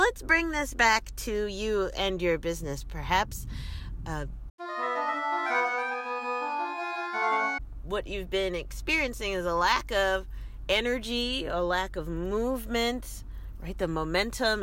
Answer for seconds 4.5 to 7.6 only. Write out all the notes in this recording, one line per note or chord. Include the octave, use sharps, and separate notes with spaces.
F4
D#5
B3 E5
D4 D#5
E5
D4
F4
G5
B3 F#5
B3 F#5
G5
B3 G#5
B3
B3
D4
F4
F4
F4
A3 F#5
F5
C#4 F#5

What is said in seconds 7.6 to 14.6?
what you've been experiencing is a lack of energy, a lack of movement, right the momentum